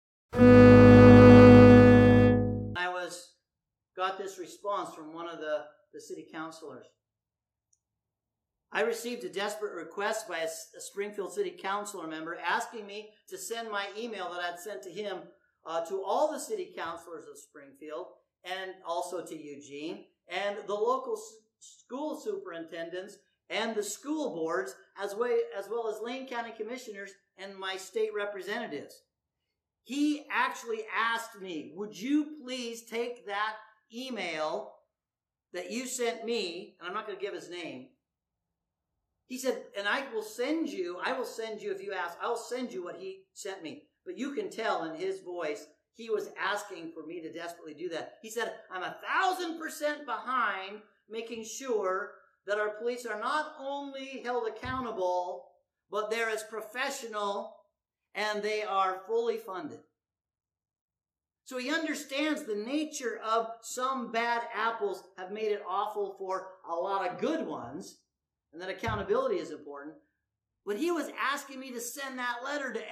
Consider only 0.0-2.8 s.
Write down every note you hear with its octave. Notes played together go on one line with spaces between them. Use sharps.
G#1 B3